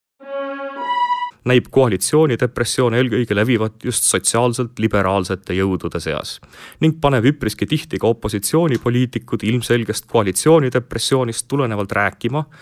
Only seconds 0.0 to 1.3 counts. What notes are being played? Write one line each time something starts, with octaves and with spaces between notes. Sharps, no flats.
C#4
B5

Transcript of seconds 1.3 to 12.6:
näib koalitsioonidepressioon eelkõige levivat just sotsiaalselt liberaalsete jõudude seas. ning paneb üpriski tihti ka opositsioonipoliitikud ilmselgest koalitsioonidepressioonist tulenevalt rääkima